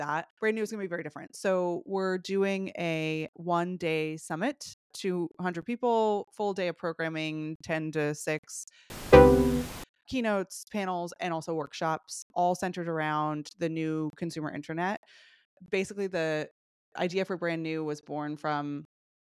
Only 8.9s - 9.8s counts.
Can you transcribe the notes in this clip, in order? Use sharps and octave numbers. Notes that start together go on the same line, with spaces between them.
C#2 D#3 B3 C4 G4 B4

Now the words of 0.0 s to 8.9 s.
that. Brand new is going to be very different. So we're doing a one day summit, 200 people, full day of programming, 10 to 6